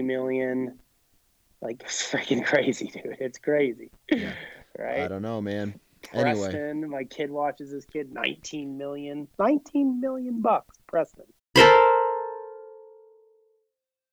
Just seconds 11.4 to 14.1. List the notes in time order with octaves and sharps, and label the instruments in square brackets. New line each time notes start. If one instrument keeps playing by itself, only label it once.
[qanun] A4 A#4 C5 B5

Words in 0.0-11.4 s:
million. Like it's freaking crazy, dude. It's crazy. Yeah. I don't know, man. Anyway, Preston, my kid watches this kid 19 million. 19 million bucks, Preston.